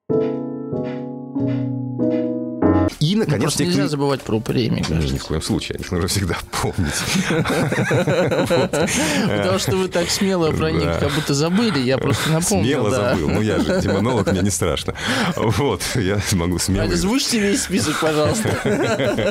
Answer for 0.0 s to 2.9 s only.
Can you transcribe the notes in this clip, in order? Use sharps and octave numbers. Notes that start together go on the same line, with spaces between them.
C#3 G#3 B3 E4 A4
C#3 G#3 B3 F#4
B2 G#3 C#4
E3 B3 D#4
F#2 E3 G#3 D#4